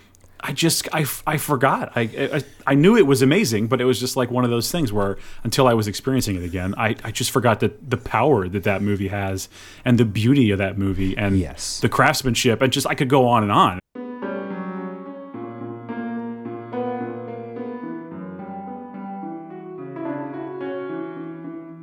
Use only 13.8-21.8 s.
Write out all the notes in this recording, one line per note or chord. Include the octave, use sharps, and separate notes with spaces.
B3
G3 C#4
F#3
C#4
C#4
A#2
A#2
A#2 A#3
A#3
A#2
A#3 B3
A#2
A#3
B3
E3
F#2
G3
B3
G3
E3
F#4
C#3
E4
C#3 D4
E4 F#4
C#4 F#4
E3
E3
E3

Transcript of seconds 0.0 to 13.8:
I just I, I forgot. I, I I knew it was amazing, but it was just like one of those things where until I was experiencing it again, I, I just forgot that the power that that movie has and the beauty of that movie and Yes. the craftsmanship and just I could go on and on.